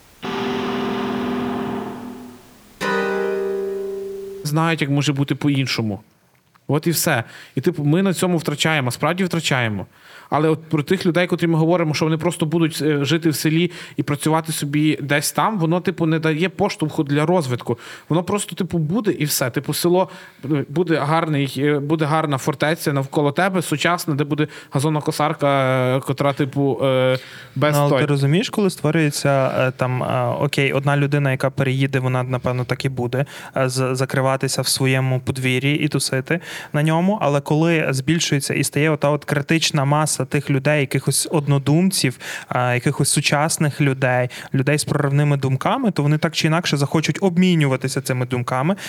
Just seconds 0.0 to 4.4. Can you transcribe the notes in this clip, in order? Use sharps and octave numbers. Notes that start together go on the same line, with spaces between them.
G#3 B3 F#4 G4 A4
G3 C4 G#4 A#4 B4 D#5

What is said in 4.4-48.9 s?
знають, як може бути по-іншому. От і все. І типу, ми на цьому втрачаємо, справді втрачаємо. Але от про тих людей, котрі ми говоримо, що вони просто будуть е, жити в селі і працювати собі десь там, воно, типу, не дає поштовху для розвитку. Воно просто, типу, буде і все. Типу, село буде гарний, е, буде гарна фортеця навколо тебе, сучасна, де буде газонокосарка, е, котра, типу, без Ну, той. ти розумієш, коли створюється там окей, одна людина, яка переїде, вона напевно так і буде закриватися в своєму подвір'ї і тусити на ньому. Але коли збільшується і стає ота от критична маса тих людей, якихось однодумців, якихось сучасних людей, людей з проривними думками, то вони так чи інакше захочуть обмінюватися цими думками,